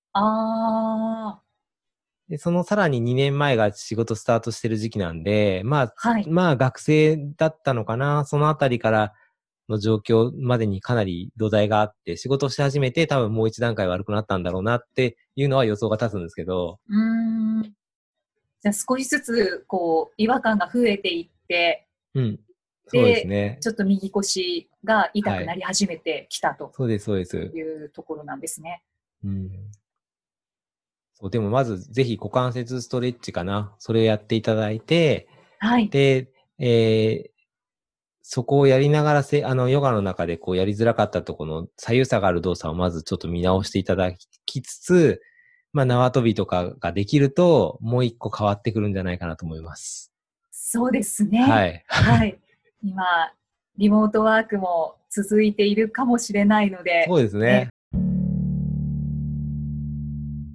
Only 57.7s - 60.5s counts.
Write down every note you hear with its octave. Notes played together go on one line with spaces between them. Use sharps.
D2 F#3 A3